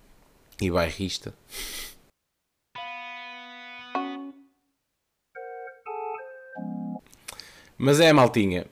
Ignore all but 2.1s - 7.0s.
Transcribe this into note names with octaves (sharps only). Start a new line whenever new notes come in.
B3 F5 B5
C#4 F#4
A#4 C5 F#5
G#4 A4 F#5 G#5 A5
C5
F3 G#3 B3 C#4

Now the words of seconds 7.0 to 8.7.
Mas é, maltinha.